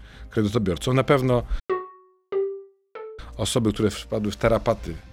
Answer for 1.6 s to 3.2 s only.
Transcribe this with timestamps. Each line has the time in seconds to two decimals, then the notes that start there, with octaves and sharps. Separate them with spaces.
1.70 F#4
2.32 G4
2.95 A4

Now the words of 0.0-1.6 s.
kredytobiorcom. Na pewno